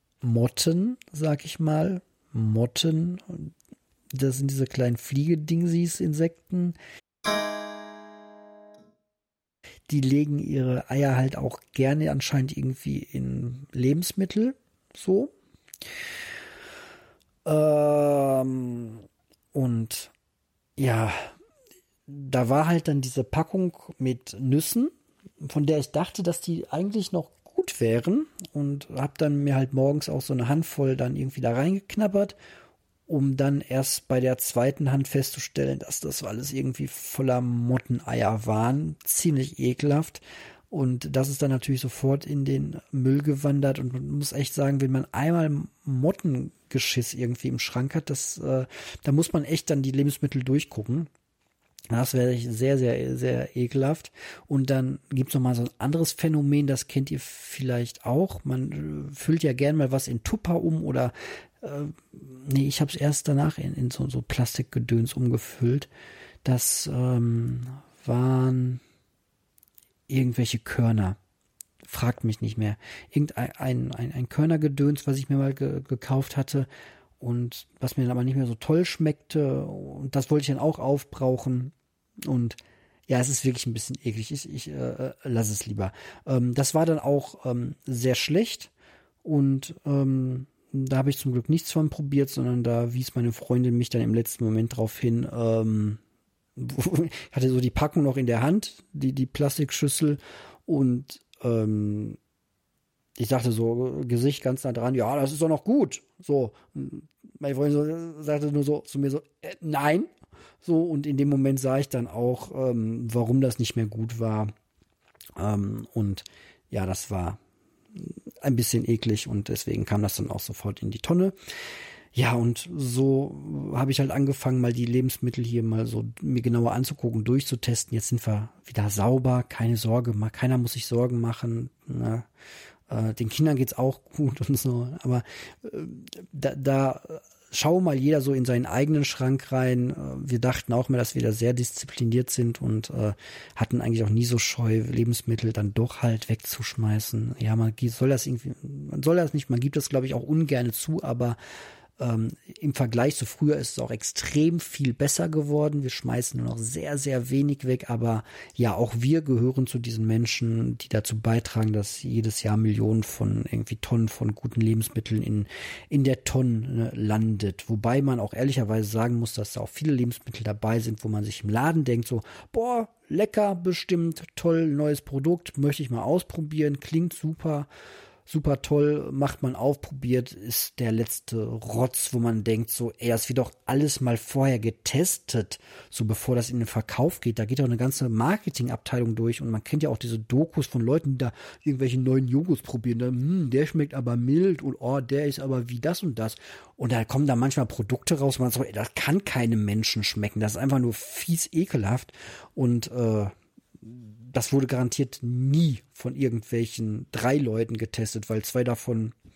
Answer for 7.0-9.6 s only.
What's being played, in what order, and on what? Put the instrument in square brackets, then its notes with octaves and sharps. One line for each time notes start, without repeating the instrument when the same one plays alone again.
[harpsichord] G#3 D#4 E4 C6 D6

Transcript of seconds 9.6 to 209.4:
die legen ihre Eier halt auch gerne anscheinend irgendwie in Lebensmittel, so. Ähm, und ja, da war halt dann diese Packung mit Nüssen, von der ich dachte, dass die eigentlich noch gut wären und habe dann mir halt morgens auch so eine Handvoll dann irgendwie da reingeknabbert, um dann erst bei der zweiten Hand festzustellen, dass das alles irgendwie voller Motteneier waren, ziemlich ekelhaft und das ist dann natürlich sofort in den Müll gewandert und man muss echt sagen, wenn man einmal Mottengeschiss irgendwie im Schrank hat, das, äh, da muss man echt dann die Lebensmittel durchgucken. Das wäre sehr, sehr, sehr ekelhaft. Und dann gibt's noch mal so ein anderes Phänomen, das kennt ihr vielleicht auch. Man äh, füllt ja gern mal was in Tupper um oder äh, nee, ich habe es erst danach in, in so, so Plastikgedöns umgefüllt. Das ähm, waren irgendwelche Körner. Fragt mich nicht mehr. Irgendein ein, ein, ein Körnergedöns, was ich mir mal ge gekauft hatte und was mir dann aber nicht mehr so toll schmeckte. Und das wollte ich dann auch aufbrauchen. Und ja, es ist wirklich ein bisschen eklig. Ich, ich äh, äh lasse es lieber. Ähm, das war dann auch ähm, sehr schlecht und ähm, da habe ich zum Glück nichts von probiert, sondern da wies meine Freundin mich dann im letzten Moment drauf hin, ähm, hatte so die Packung noch in der Hand, die, die Plastikschüssel und ähm, ich dachte so, Gesicht ganz nah dran, ja, das ist doch noch gut. So, meine Freundin so, sagte nur so zu mir so, äh, nein. So, und in dem Moment sah ich dann auch, ähm, warum das nicht mehr gut war. Ähm, und ja, das war ein bisschen eklig und deswegen kam das dann auch sofort in die Tonne. Ja, und so habe ich halt angefangen, mal die Lebensmittel hier mal so mir genauer anzugucken, durchzutesten. Jetzt sind wir wieder sauber, keine Sorge, keiner muss sich Sorgen machen. Ne? Äh, den Kindern geht's auch gut und so. Aber äh, da, da schau mal jeder so in seinen eigenen Schrank rein. Äh, wir dachten auch mal, dass wir da sehr diszipliniert sind und äh, hatten eigentlich auch nie so scheu, Lebensmittel dann doch halt wegzuschmeißen. Ja, man soll das irgendwie, man soll das nicht, man gibt das glaube ich auch ungerne zu, aber ähm, Im Vergleich zu früher ist es auch extrem viel besser geworden. Wir schmeißen nur noch sehr, sehr wenig weg, aber ja, auch wir gehören zu diesen Menschen, die dazu beitragen, dass jedes Jahr Millionen von irgendwie Tonnen von guten Lebensmitteln in, in der Tonne landet. Wobei man auch ehrlicherweise sagen muss, dass da auch viele Lebensmittel dabei sind, wo man sich im Laden denkt, so, boah, lecker, bestimmt, toll, neues Produkt, möchte ich mal ausprobieren, klingt super super toll, macht man auf, probiert, ist der letzte Rotz, wo man denkt, so, ey, das wird doch alles mal vorher getestet, so bevor das in den Verkauf geht. Da geht auch eine ganze Marketingabteilung durch und man kennt ja auch diese Dokus von Leuten, die da irgendwelche neuen Joghurts probieren. Da, hm, der schmeckt aber mild und oh, der ist aber wie das und das. Und da kommen da manchmal Produkte raus, wo man so, ey, das kann keinem Menschen schmecken. Das ist einfach nur fies ekelhaft und äh, das wurde garantiert nie von irgendwelchen drei Leuten getestet, weil zwei davon,